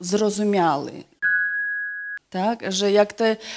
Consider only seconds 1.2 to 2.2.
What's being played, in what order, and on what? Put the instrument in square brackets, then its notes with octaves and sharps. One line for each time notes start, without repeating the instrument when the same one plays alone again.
[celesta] F#6 G#6